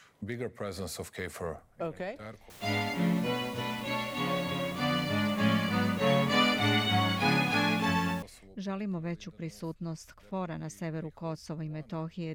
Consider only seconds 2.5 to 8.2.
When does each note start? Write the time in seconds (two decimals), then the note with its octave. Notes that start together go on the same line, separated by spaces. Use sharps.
2.62 G#2 G#3 B3 D4 F5
2.93 C#3 F3 A3 D4
3.24 B2 F#3 A3 B4
3.54 B2 A3 D4 B4
3.84 B2 A3 D4 C#5
4.15 C#3 F3 B3 D4 C#5
4.45 F2 C#3 F3
4.76 D3 F3 B3 D5
5.06 G#2 G#3 D4
5.37 A2 F3 G#3 C#4 D5
5.67 G#2 F#3 B3
5.98 C#3 F#3 A3 C#5
6.28 D3 G#3 B3 D5
6.59 A2 G#3 D4 F#5
6.89 G#2 F#3 C#4
7.20 C#3 F3 G#3 B3 D4 G#5
7.50 A2 F3 A3 D4 G#5
7.81 F#2 F3 A3 C#4 A5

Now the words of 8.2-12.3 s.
Žalimo veću prisutnost KFOR-a na severu Kosova i Metohije.